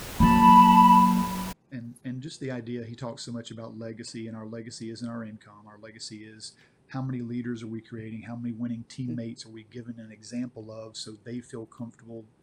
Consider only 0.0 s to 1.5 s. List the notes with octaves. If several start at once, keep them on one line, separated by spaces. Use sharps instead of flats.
F#3 A#3 A5 B5